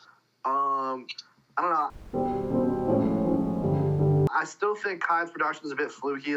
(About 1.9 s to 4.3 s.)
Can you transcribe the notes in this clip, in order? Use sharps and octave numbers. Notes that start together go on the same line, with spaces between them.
B2 G3 C4
B2 G3 C4
A2 F3 G#3 C#4
A2 F3 G#3 C#4
G2 D3 G3
G2 D3 G3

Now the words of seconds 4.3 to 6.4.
I still think Hyde's production is a bit fluky.